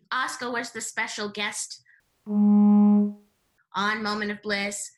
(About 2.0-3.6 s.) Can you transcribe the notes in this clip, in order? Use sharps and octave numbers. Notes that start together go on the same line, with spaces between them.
G#3